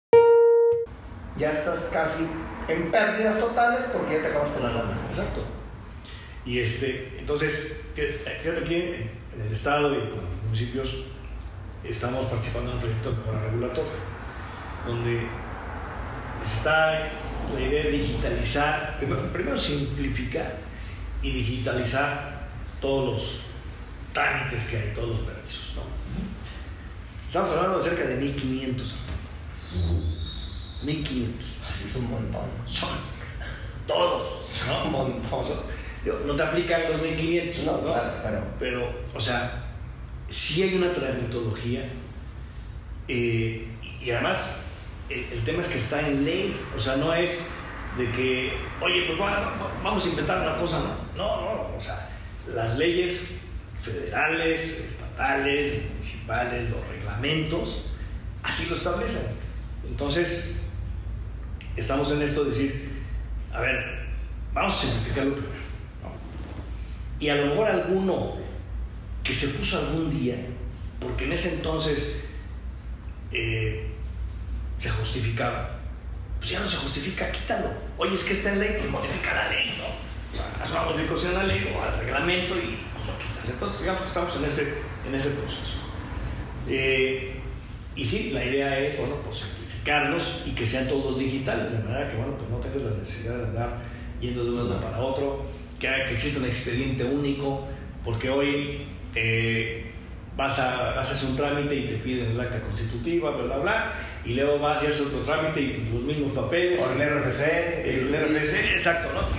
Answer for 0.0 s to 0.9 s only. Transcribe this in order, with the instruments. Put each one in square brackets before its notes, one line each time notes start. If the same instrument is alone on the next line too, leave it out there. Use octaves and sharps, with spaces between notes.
[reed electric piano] A#4